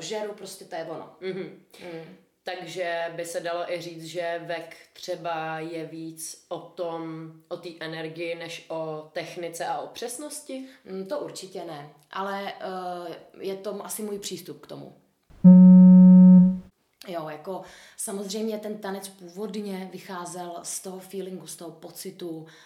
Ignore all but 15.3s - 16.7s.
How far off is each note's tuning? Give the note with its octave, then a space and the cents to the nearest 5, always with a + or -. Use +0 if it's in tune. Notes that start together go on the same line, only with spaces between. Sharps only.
F#3 -15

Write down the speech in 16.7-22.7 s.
Jo, jako samozřejmě ten tanec původně vycházel z toho feelingu, z toho pocitu,